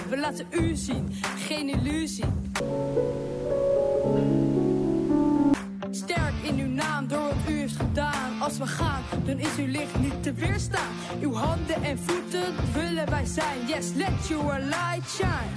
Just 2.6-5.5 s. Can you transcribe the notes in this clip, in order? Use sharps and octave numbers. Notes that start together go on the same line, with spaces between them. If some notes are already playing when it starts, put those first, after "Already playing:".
Already playing: C#3 F#3 A3 B4 C#5
A4
B4
D5
C#5
G#4
G#4
C#3 G#3 B3 A4
E4
F#4
E4
D4
C#4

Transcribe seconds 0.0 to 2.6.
We laten u zien, geen illusie.